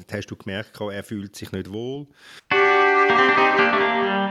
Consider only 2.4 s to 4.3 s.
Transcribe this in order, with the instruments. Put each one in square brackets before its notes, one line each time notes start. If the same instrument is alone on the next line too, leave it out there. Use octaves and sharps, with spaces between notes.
[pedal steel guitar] D4 F#4 [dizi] G4
[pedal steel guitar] A#3
C4
D4
C4 D#4
A#3 D4
A3
A#3
G3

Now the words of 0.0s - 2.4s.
Das hast du gemerkt, er fühlt sich nicht wohl.